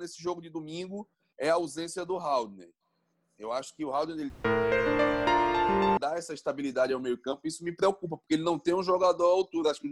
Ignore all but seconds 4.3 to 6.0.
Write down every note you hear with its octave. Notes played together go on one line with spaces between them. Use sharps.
A2 A#4
C5
D4
D5
F4 A#5
A5
G3
A5